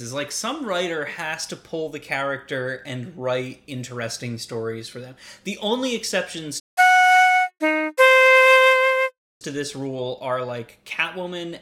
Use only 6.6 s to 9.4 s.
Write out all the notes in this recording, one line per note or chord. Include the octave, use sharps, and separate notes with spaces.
F#5
D#4
C5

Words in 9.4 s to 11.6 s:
to this rule are like Catwoman